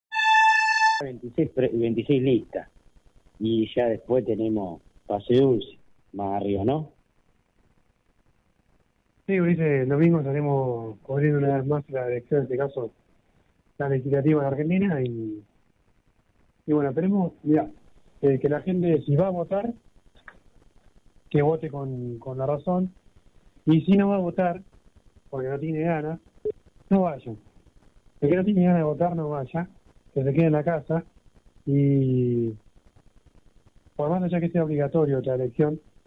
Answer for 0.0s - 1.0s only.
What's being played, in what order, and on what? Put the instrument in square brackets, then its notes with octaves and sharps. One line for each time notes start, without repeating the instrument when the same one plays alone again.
[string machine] A5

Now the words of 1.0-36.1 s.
26, 26 listas y ya después tenemos Pase Dulce, más arriba, ¿no? Sí, Ulises, el domingo estaremos cubriendo una vez más la elección, en este caso, la legislativa de Argentina y, y bueno, esperemos, mira, eh, que la gente, si va a votar, que vote con, con la razón. Y si no va a votar, porque no tiene ganas, no vaya. El que no tiene ganas de votar, no vaya, que se quede en la casa. Y por más allá que sea obligatorio otra elección